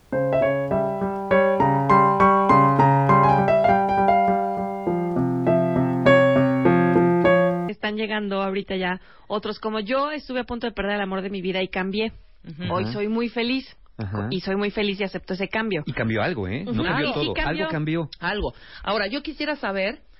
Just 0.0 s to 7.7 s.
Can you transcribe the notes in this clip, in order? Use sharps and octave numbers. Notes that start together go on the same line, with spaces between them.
C#3 C5
E5
C#3 C#5
G3 E5
G3
G3 C#5
C#3 A#5
G3 C6
G3 C#6
C#3 C6
C#3 A#5
G3 C6
G#5
G5
G3
E5
F5
G3 G5
G5
G3
F5
G3
G3
F3
C3
F3 E5
C3
C3 C#5
C3
F3
F3
F3 C#5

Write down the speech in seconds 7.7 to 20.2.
están llegando ahorita ya otros como yo estuve a punto de perder el amor de mi vida y cambié. Hoy soy muy feliz Ajá. y soy muy feliz y acepto ese cambio. Y cambió algo, ¿eh? No cambió todo, sí cambió. algo cambió. Algo. Ahora, yo quisiera saber,